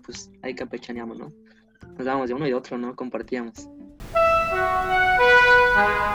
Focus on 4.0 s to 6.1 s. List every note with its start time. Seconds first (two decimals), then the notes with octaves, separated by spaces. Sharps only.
4.15 E5
4.53 F#4
4.88 F#5
5.19 B4
5.76 G#3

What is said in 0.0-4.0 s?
Pues ahí campechaneamos, ¿no? Nos dábamos de uno y de otro, ¿no? Compartíamos.